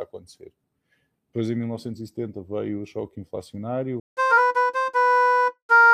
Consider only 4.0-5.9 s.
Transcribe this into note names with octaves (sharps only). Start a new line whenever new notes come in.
C5
A#4
B4
B4
C5
B4
A#4